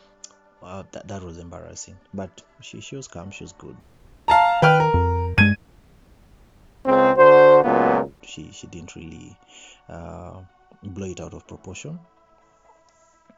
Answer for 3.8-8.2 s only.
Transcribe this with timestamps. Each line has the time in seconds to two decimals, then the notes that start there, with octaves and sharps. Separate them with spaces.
4.28 F5 A5 A#5
4.62 D#3 B4 G5 F6
4.80 A#4
4.94 F2
5.38 G2 G#3 G#6 D#7
6.86 C#2 C#3 C4
7.17 D3 F#4 C5
7.63 C#2 A#2 F#3 A#3 B3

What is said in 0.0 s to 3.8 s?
uh, that, that was embarrassing. But she, she was calm, she was good.